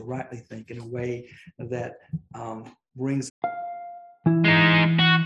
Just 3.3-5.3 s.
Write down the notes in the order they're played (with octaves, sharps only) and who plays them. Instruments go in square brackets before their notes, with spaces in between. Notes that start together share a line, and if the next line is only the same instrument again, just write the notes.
[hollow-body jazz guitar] F5
E3 E4
[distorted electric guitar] G#3 D#4
F#4